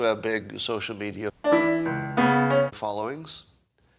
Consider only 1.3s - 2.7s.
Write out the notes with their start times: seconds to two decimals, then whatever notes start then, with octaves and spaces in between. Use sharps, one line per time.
1.44 D4
1.52 E3 E4
1.85 C#2
2.17 C#3 B3
2.50 C#4